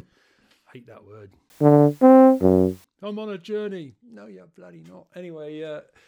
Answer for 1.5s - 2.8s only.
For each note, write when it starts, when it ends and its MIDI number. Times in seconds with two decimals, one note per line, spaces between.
1.61 1.86 50
2.02 2.32 60
2.41 2.67 42